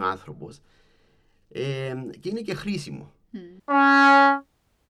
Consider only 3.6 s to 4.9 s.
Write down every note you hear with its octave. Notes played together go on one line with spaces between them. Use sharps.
C#4